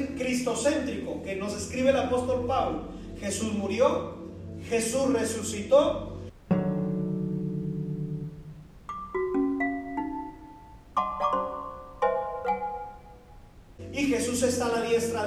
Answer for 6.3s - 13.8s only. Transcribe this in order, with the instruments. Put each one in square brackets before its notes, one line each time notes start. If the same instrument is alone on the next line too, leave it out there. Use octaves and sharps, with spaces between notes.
[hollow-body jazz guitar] D3 D#3 F#3
[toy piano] D6
F#4
C#4
F5
D#4
D#5 F#5 A5 C6 D6
D5 F#5 A5 A#5 C#6 D6
C#4 F#4 C5 C6
B4 C5 D#5 E5 G#5 C6
B4 F#5 G#5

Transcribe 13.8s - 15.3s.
y Jesús está a la diestra